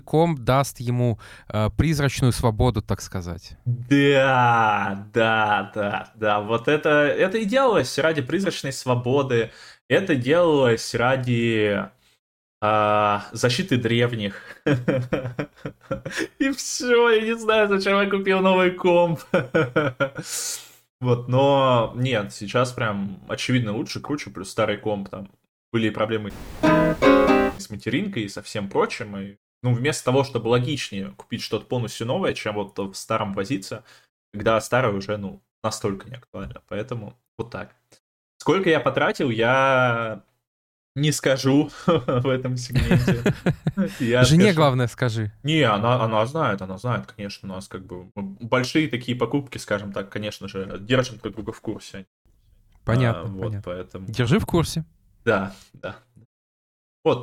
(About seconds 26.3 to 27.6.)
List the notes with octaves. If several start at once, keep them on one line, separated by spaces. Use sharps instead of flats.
E3 G#3 A3 B3 D#4
G#3 C#4 F#4 G#4 C5 C#5
G#3 C4 D4 G4